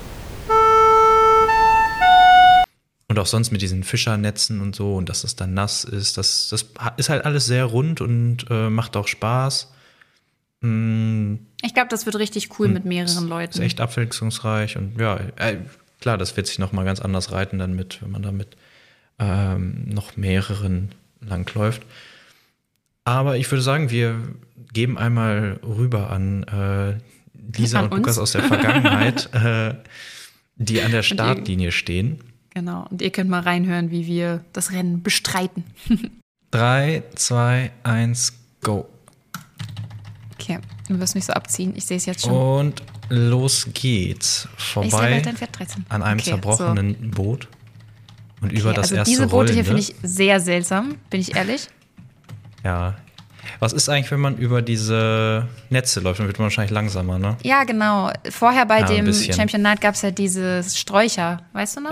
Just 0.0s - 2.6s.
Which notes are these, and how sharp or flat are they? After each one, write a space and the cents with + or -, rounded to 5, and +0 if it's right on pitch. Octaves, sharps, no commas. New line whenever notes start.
A4 +10
A5 +20
F#5 -20